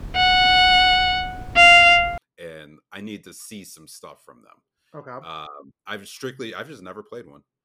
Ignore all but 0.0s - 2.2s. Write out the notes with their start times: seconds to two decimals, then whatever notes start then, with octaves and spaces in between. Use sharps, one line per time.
0.16 F#5
1.56 F5